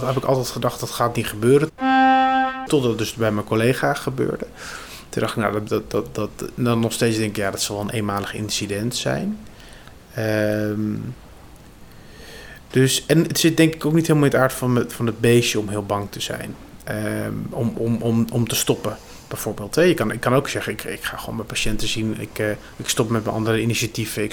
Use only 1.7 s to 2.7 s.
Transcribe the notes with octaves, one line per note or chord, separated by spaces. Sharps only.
C4